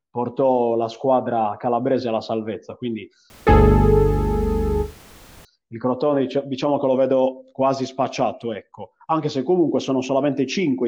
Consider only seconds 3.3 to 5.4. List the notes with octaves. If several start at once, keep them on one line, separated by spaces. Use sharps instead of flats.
G1 D2 G#4 A4